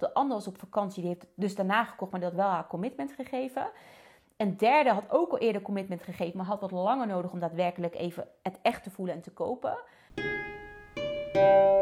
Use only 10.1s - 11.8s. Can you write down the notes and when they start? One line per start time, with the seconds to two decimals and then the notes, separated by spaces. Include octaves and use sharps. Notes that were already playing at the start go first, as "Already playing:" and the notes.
10.18 G#4
10.97 D5
11.35 G3